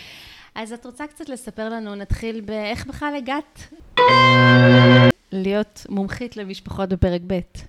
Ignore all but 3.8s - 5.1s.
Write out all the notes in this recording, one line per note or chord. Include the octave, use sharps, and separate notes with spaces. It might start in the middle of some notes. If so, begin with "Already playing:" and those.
B4
B2 C5